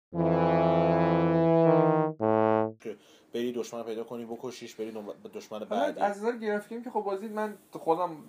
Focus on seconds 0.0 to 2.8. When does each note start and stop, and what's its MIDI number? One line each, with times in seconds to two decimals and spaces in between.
0.14 1.50 41
0.14 2.07 52
1.66 2.07 51
2.21 2.65 45